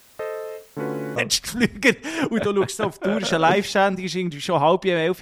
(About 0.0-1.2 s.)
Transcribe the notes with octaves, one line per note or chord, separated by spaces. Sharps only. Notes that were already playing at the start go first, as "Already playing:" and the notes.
A4 C5 D#5
D3 A3 C#4 F4 F#4 B4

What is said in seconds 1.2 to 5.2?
der letzte Flüger. Und du schaust so auf die Tour, ist ein Live-Sendung, ist irgendwie schon halb elf